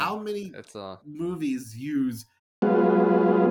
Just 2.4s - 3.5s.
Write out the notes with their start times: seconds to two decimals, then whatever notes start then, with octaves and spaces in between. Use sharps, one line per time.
2.62 F#3 G#3 B3 F4